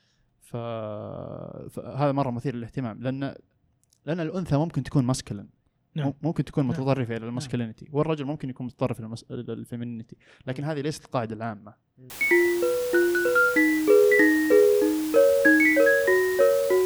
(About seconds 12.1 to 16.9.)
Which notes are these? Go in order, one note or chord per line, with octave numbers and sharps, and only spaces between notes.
C#7
F4 B6
B4
F4 F#6
F#6
B4
F6
D#4 B6
G#4 B4
B6
D#4 A#6
G#4 B4
D#4
A#4 C#5
D#4 G#6
C#7
B6
A#4 C#5
G#6
F#4 A#6
A#4 C#5
F#4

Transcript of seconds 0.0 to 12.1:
ف... فهذا مرة مثير للاهتمام. لأن لأن الأنثى ممكن تكون masculine نعم. ممكن تكون نعم. متطرفة إلى ال masculinity والرجل ممكن يكون متطرف إلى ال femininity لكن هذه ليست القاعده العامة.